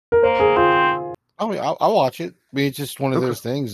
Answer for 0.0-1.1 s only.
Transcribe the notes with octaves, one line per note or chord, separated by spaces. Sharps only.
A#4
A#3 C5
G#4
C4 F4